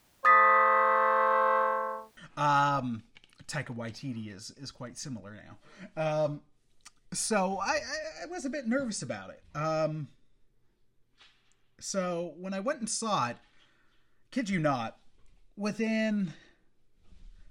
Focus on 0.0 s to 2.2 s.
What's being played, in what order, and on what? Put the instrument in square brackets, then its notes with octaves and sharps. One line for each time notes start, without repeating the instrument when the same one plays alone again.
[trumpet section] A3 C5 [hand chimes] D#6 A6 B6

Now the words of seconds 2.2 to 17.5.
Um, Taika Waititi is is quite similar now. Um, so I, I, I was a bit nervous about it. Um, so when I went and saw it, kid you not, within